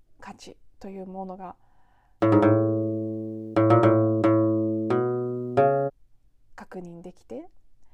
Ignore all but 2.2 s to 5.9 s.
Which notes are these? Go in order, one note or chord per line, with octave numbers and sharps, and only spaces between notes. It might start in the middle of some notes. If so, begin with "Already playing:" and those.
A2
G#2
A2
A2
A#2
A2
A2
B2
C#3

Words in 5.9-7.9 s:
確認できて